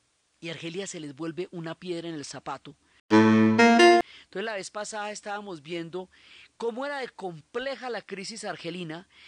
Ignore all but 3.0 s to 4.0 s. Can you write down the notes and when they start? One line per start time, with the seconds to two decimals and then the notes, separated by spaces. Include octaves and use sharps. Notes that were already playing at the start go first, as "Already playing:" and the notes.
3.11 A2
3.59 A#3
3.79 F4